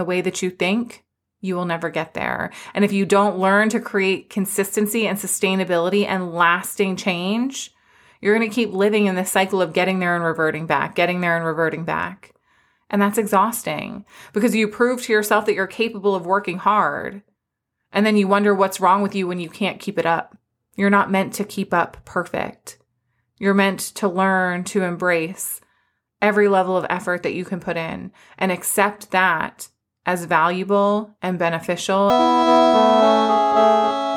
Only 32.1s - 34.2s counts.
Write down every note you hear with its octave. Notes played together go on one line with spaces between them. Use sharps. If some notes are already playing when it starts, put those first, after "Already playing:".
Already playing: B3 E5
E4
B3
A3
C#4
G#4
A3 E5
C#4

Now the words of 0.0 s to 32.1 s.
way that you think, you will never get there. And if you don't learn to create consistency and sustainability and lasting change, you're going to keep living in this cycle of getting there and reverting back, getting there and reverting back. And that's exhausting because you prove to yourself that you're capable of working hard. And then you wonder what's wrong with you when you can't keep it up. You're not meant to keep up perfect. You're meant to learn to embrace every level of effort that you can put in and accept that as valuable and beneficial